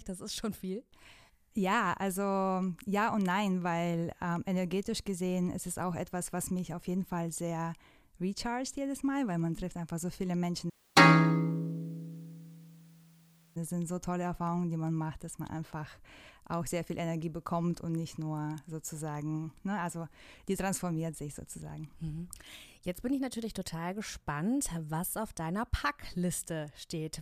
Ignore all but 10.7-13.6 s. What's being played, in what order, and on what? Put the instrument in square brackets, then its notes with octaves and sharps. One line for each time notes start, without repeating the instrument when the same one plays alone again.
[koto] E3 C#4 D#4 G#4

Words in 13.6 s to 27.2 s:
Das sind so tolle Erfahrungen, die man macht, dass man einfach auch sehr viel Energie bekommt und nicht nur sozusagen, ne, also die transformiert sich sozusagen. Mhm. Jetzt bin ich natürlich total gespannt, was auf deiner Packliste steht.